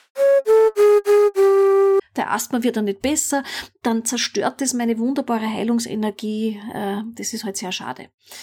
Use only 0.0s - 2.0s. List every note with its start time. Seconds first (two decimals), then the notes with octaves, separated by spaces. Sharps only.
0.17 C#5
0.47 A4
0.77 G#4
1.06 G#4
1.36 G4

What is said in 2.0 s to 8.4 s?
der Asthma wird dann nicht besser, dann zerstört das meine wunderbare Heilungsenergie. Äh, das ist halt sehr schade.